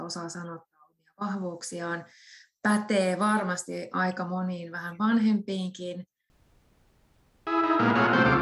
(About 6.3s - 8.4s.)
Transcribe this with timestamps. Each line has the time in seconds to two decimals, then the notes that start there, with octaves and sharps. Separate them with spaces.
7.47 E4 G#4
7.64 D#4 E4
7.79 A#2 G#3 A#3 B3
7.96 A3 A#3 F4 G#4 C#5 F#5
8.13 C3 F#3 A3 C4 C5 G5
8.25 D2 F4 A4 D6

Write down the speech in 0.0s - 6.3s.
osaa sanottaa omia vahvuuksiaan. Pätee varmasti aika moniin vähän vanhempiinkin